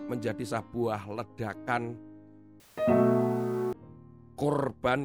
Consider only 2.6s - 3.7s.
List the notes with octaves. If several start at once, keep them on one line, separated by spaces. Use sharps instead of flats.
D#5
B2 F#3 A3 E5